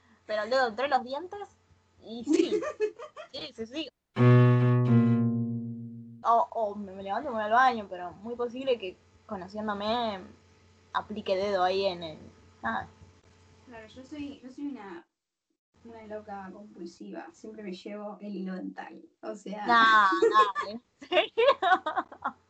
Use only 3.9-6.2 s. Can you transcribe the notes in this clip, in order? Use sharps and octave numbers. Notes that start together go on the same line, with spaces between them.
B2
A#2